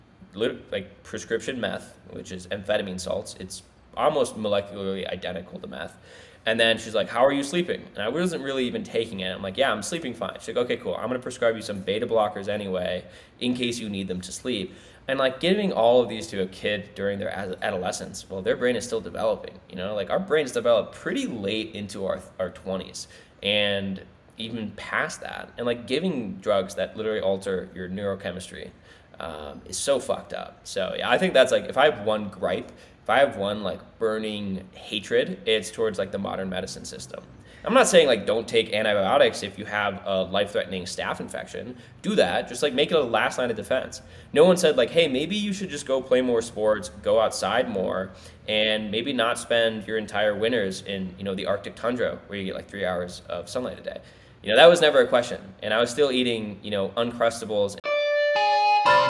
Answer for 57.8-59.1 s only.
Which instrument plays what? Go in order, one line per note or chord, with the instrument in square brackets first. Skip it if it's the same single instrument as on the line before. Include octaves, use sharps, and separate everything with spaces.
[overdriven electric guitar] D5
[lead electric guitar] G#4
[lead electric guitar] C3 [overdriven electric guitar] C5 [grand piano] D5 A6 [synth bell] B5 F6